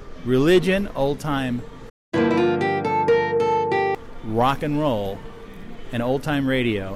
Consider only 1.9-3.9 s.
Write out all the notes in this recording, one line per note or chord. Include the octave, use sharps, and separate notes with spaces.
G2 D3 F3 A#3 E4
E4
F4
G4
A4
A#4
A4
G4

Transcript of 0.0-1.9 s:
religion, old time